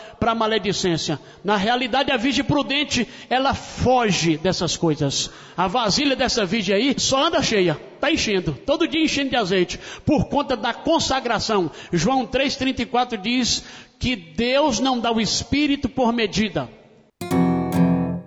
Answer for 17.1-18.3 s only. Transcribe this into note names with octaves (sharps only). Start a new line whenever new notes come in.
F4
F2 C3 E3 F#4
F2 C3 E3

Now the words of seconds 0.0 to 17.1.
para maledicência. Na realidade, a virgem prudente, ela foge dessas coisas. A vasilha dessa virgem aí só anda cheia, está enchendo, todo dia enchendo de azeite, por conta da consagração. João 3,34 diz que Deus não dá o espírito por medida.